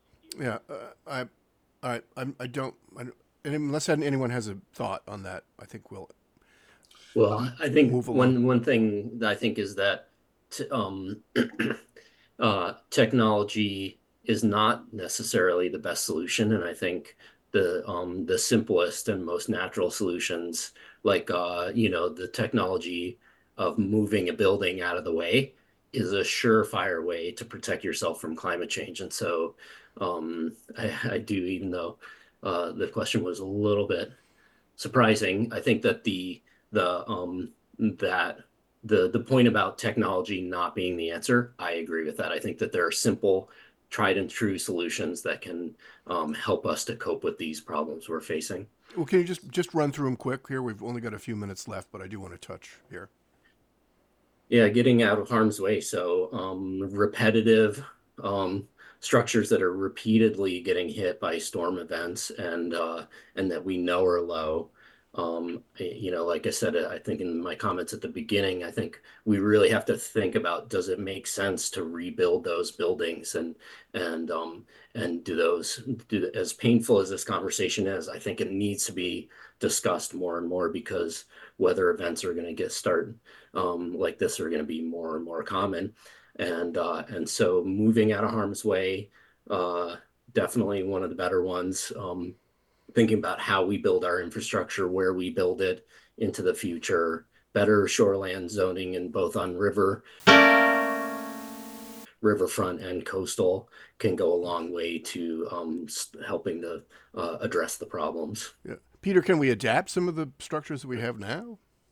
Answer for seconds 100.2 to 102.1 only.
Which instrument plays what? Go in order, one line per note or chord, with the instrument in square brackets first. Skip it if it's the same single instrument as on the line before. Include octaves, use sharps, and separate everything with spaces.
[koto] A3 A#3 C#4 A#4 D5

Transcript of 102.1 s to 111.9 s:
riverfront and coastal can go a long way to um, helping to uh, address the problems. Yeah. Peter, can we adapt some of the structures that we have now?